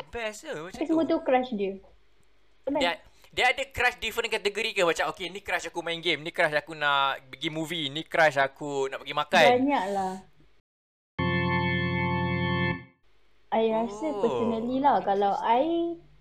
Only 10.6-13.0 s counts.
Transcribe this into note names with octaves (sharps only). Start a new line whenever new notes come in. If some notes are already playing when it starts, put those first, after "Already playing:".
F#2 C3 F3 A5 C6 C#6